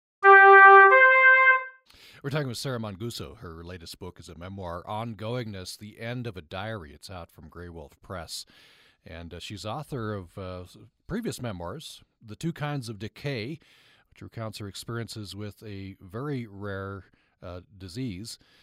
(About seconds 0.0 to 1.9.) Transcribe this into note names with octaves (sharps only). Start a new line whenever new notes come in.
G4
C5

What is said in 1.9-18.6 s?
We're talking with Sarah Manguso. Her latest book is a memoir, Ongoingness, The End of a Diary. It's out from Graywolf Press. And uh, she's author of uh, previous memoirs, The Two Kinds of Decay, which recounts her experiences with a very rare uh, disease.